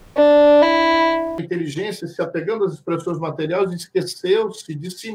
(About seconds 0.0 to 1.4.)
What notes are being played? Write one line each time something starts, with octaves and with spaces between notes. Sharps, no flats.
D4
E4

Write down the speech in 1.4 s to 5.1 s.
inteligência, se apegando às expressões materiais, esqueceu-se de si